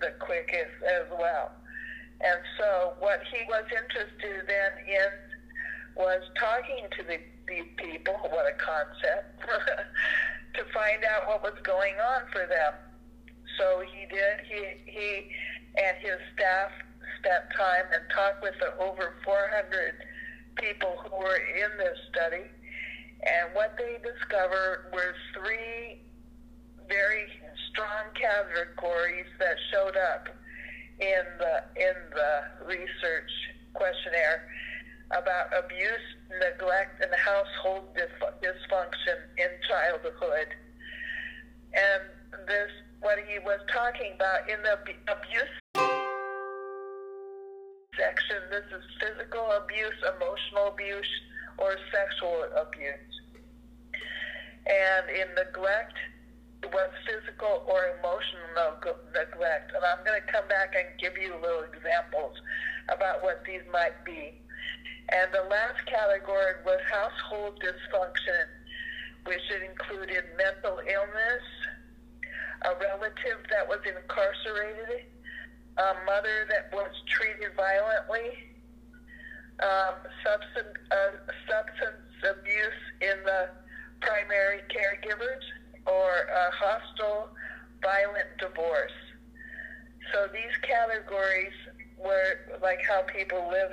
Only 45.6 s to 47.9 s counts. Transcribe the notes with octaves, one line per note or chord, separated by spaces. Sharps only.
G4 C5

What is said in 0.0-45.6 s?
the quickest as well. And so what he was interested then in was talking to the, these people, what a concept, to find out what was going on for them. So he did, he, he and his staff spent time and talked with the over 400 people who were in this study. And what they discovered were three very strong categories that showed up in the in the research questionnaire about abuse, neglect, and household dysfunction in childhood. And this, what he was talking about in the abuse